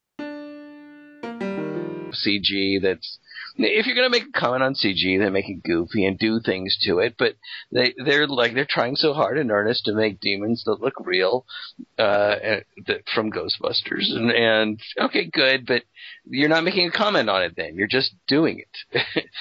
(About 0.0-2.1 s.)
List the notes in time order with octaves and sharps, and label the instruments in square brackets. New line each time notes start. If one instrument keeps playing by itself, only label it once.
[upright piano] D4
A#3
G3
D#3
F3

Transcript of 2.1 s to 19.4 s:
CG that's. If you're gonna make a comment on CG, they make it goofy and do things to it, but they they're like they're trying so hard in earnest to make demons that look real, uh, that from Ghostbusters, and, and okay, good, but you're not making a comment on it. Then you're just doing it.